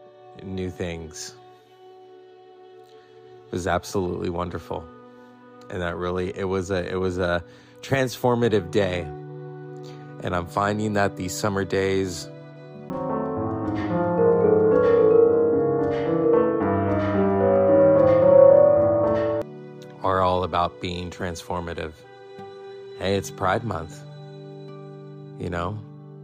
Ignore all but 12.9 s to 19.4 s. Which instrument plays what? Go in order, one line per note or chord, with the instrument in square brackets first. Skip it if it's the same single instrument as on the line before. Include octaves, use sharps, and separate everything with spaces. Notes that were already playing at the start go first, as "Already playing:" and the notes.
Already playing: [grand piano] D#3 F#3 C4
A3
A2
G#2
F3
[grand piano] G#3 [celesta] A#4
[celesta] G#4
[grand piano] G#2 [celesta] A4
[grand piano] C#4 [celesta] B4
[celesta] A#4
[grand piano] E3 [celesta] A4
[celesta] A#4
[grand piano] G#3
C#3
D4
E3
[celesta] A#4
[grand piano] A3 [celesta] B4
[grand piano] G2
D#4
G3
[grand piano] B3 [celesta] C#5
[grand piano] D#3 [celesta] C#5
[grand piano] A2 [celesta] C5
[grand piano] F#3 [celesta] C#5
[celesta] C5
C#5
[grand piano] B3 [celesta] D5
[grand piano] A2
A3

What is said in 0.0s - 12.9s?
new things. It was absolutely wonderful. And that really it was a it was a transformative day. And I'm finding that these summer days